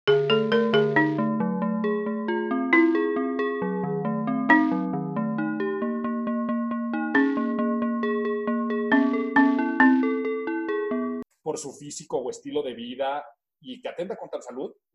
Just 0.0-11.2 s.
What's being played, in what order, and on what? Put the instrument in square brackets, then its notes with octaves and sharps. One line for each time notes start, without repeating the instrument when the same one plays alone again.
[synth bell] D3 [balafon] G#4
[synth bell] A3 [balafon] A4
[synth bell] A3 [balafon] A#4
[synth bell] D3 [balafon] G#4
[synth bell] D3 [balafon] D#4
[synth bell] A3
F#3
A3
G#4
A3
F4
C4
[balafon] E4 [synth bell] F4
[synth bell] G#4
C4
G#4
F#3
D#3
A3
C4
[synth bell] C4 [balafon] D#4
[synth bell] F#3
D#3
A3
D#4
G4
A#3
A#3
A#3
A#3
A#3
D#4
[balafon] C#4 [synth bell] G#4
[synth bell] A#3
A#3
A#3
G#4
G#4
A#3
G#4
[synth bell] B3 [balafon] C#4
[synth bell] A4
[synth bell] B3 [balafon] C#4
[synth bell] E4
[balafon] C4 [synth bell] E4
[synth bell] A4
A4
E4
G#4
B3